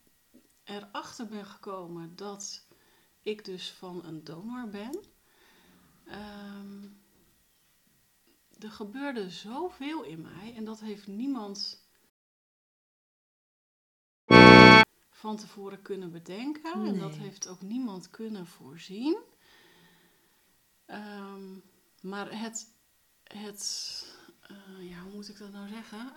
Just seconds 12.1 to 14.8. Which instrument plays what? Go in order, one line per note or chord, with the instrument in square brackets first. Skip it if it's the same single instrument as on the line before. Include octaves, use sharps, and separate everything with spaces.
[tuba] B1 [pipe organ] A3 C#6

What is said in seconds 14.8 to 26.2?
van tevoren kunnen bedenken. En dat heeft ook niemand kunnen voorzien. Ehm, maar het, het eh, ja, hoe moet ik dat nou zeggen?